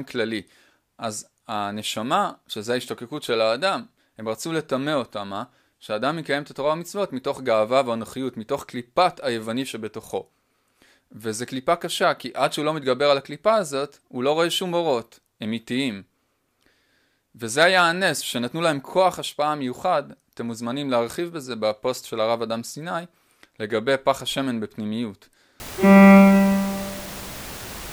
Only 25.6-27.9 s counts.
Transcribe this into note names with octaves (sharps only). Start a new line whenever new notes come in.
G3